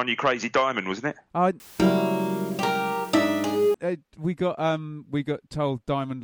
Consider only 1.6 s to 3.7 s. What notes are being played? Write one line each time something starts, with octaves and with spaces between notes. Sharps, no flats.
C#2 F#3 G3 A#3 E4 F#4
G4 A#4
G#2 D4 D#4 D5 E5
G#4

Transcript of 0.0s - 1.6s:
on you, Crazy Diamond, wasn't it? Uh,